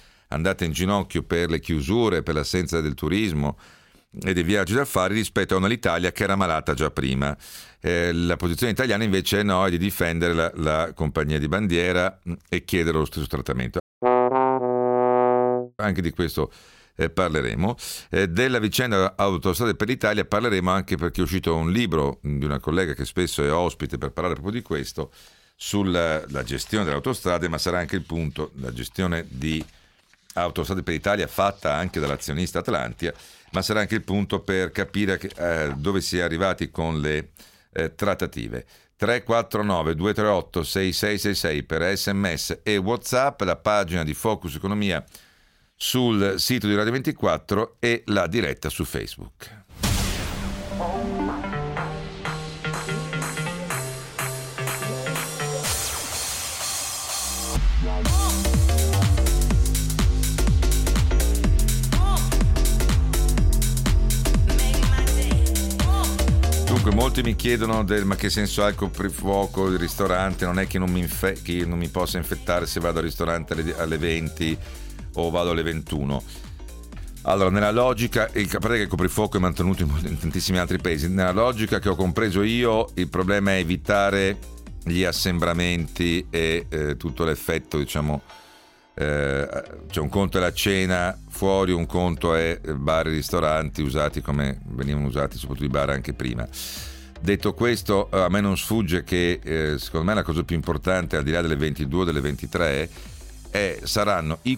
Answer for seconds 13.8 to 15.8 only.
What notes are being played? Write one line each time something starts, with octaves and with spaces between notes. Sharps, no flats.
B2
C3
B2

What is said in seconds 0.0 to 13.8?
andate in ginocchio per le chiusure, per l'assenza del turismo, e dei viaggi d'affari rispetto a un'Italia che era malata già prima. Eh, la posizione italiana invece no, è di difendere la, la, compagnia di bandiera mm, e chiedere lo stesso trattamento.